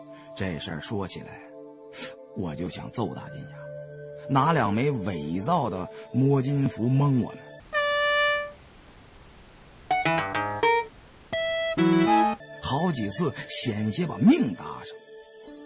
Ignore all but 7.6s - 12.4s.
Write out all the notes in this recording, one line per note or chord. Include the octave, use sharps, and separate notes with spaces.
D5
F#5
E3
G2
G#2
A#4
E5
E3 F#3 E4
A3 D#5 G#5